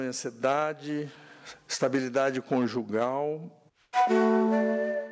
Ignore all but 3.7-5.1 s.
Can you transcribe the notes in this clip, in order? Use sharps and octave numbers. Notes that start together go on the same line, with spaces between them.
F#5 B5
A3 F#4
D5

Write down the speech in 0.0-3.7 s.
e ansiedade, estabilidade conjugal,